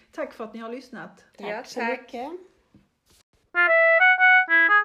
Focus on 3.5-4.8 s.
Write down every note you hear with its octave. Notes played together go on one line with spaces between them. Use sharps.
F4
E5
F#5
F#5
E4
G#4